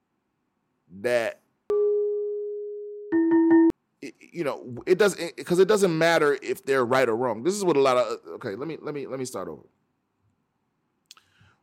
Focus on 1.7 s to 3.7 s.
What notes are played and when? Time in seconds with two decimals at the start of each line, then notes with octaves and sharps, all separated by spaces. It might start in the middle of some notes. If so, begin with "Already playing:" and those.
Already playing: G#4
3.12 E4
3.31 E4
3.51 E4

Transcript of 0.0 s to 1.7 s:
that